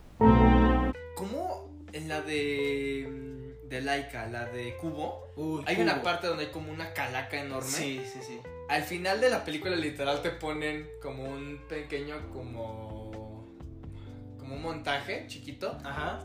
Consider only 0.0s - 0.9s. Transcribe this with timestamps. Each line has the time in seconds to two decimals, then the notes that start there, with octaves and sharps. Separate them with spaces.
0.21 B1 A3 C4 A4 A#5